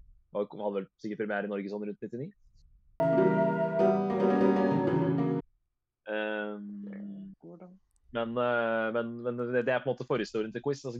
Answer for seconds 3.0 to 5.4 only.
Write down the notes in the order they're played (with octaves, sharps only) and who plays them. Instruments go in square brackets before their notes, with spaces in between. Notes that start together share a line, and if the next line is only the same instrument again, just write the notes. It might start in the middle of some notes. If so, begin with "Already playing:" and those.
Already playing: [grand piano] C#3 E3 [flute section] A#4 E5 A#5
[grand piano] A#3
E3 G3
G3 B3
[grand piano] F#3 A#3 [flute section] F#4 C#5 G5 A#5
[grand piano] G3 B3
A#3 C#4
G3 B3
A#3 C#4
D3 F#3
C#3 E3
C#3 E3
F#3 A#3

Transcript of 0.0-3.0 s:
det hadde vel sikkert premiere i Norge sånn rundt 99.